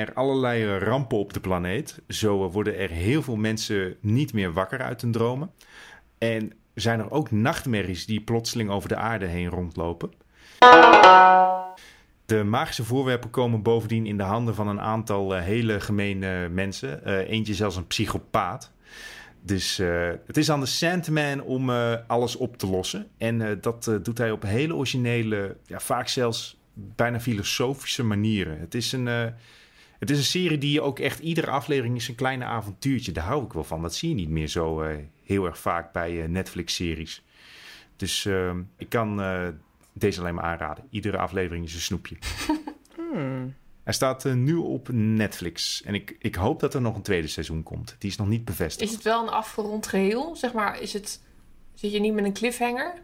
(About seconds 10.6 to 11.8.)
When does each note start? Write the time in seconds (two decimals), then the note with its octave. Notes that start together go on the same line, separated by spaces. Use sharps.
10.62 B3
10.72 E3
10.83 A#3
10.93 G#3
11.03 F#3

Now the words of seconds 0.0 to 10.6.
er allerlei rampen op de planeet. Zo worden er heel veel mensen niet meer wakker uit hun dromen. En zijn er ook nachtmerries die plotseling over de aarde heen rondlopen.